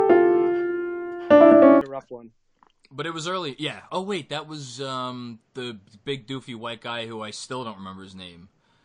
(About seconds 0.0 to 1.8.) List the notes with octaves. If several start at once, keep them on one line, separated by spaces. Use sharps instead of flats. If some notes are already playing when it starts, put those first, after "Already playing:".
Already playing: G4 A4
F4
D4
E4
D4
C#4